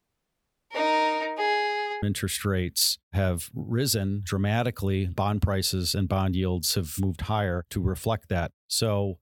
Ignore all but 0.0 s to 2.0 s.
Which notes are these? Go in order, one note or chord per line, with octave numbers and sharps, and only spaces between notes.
D#4 A#4
G#4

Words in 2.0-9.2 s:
interest rates have risen dramatically. Bond prices and bond yields have moved higher to reflect that. So